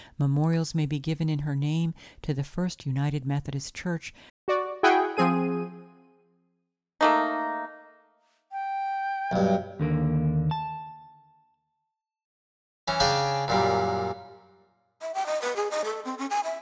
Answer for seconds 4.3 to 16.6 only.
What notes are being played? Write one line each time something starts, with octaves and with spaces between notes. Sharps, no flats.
F#4 D5
E4 F#4 G#4 F#5 G5
F3 C4 G#4 D#7
A3 A#3 D#4
G5
B1 G2
D#2 D3 A#3
A5
E3 C#4
C#3 D4 D5 G5 G#5
F#2 A#2 G3
E5
G5
D#5
B4
G#4
D#5
A4
C4
C#4
G#5
E5